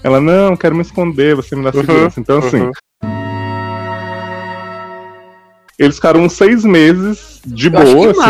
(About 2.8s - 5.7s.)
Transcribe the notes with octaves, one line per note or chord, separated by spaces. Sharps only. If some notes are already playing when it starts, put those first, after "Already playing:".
G#2 F#3 A3 C#4 E5 A#5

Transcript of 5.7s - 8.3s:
eles ficaram uns seis meses de eu acho boa, que assim.